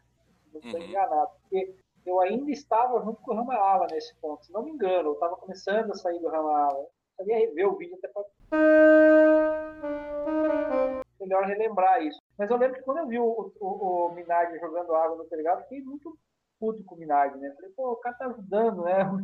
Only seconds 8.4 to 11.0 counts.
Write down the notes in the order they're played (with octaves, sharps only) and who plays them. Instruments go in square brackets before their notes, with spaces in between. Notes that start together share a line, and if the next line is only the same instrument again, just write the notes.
[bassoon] D#4
D4
D#4
D#4
D4
C4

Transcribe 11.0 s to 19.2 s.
melhor relembrar isso. Mas eu lembro que quando eu vi o, o, o Minardi jogando água no telhado, fiquei muito puto com o Minardi, né? Falei, pô, o cara tá ajudando, né?